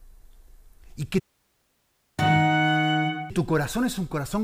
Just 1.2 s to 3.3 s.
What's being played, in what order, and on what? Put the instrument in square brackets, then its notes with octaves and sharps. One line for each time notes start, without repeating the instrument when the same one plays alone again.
[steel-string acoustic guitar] D#3 [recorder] F#5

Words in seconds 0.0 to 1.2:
y que